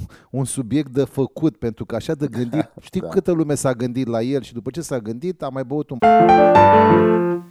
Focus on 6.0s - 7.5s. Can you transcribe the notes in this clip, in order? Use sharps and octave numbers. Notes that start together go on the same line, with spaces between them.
A3 F5
F3
G5
D4
G2 A5
A3
F3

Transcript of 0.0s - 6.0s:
un subiect de făcut, pentru că așa de gândit, știi da. câtă lume s-a gândit la el și după ce s-a gândit a mai băut un